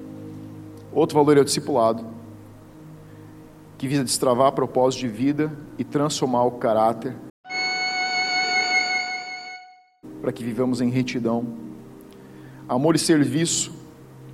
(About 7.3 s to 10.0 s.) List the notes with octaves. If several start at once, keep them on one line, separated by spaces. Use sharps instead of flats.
F#5 C#7